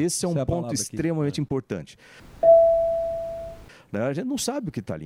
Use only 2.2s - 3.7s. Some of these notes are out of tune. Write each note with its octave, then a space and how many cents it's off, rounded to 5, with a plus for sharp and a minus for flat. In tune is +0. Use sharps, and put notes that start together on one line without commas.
E5 +15